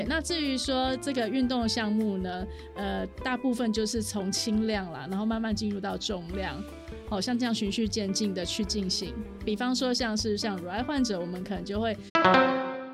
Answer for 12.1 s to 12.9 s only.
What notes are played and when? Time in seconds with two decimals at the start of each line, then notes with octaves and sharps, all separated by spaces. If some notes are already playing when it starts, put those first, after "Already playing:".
12.15 E4
12.25 F#3
12.34 C4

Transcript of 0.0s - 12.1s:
那至于说这个运动项目呢，呃，大部分就是从轻量啦，然后慢慢进入到重量。好像这样循序渐进的去进行，比方说像是像乳癌患者，我们可能就会